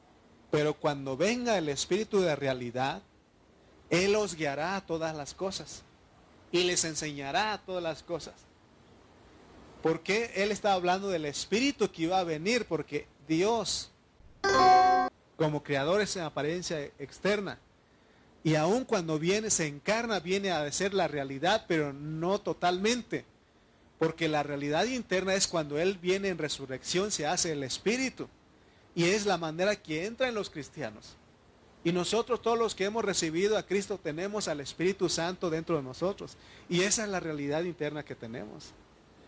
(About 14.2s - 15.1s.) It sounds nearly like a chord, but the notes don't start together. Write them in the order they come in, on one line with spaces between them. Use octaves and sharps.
G4 B4 C4 F#4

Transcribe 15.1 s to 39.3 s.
como creador, es en apariencia externa. Y aun cuando viene, se encarna, viene a ser la realidad, pero no totalmente. Porque la realidad interna es cuando Él viene en resurrección, se hace el Espíritu. Y es la manera que entra en los cristianos. Y nosotros, todos los que hemos recibido a Cristo, tenemos al Espíritu Santo dentro de nosotros. Y esa es la realidad interna que tenemos.